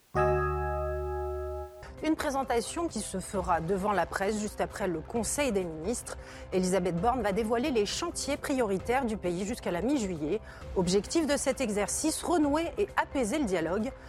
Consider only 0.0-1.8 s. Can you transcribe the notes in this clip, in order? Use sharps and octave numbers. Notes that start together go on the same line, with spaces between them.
D2 F#4 D#5 G#5 E6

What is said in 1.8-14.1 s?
Une présentation qui se fera devant la presse juste après le Conseil des ministres. Elisabeth Borne va dévoiler les chantiers prioritaires du pays jusqu'à la mi-juillet. Objectif de cet exercice, renouer et apaiser le dialogue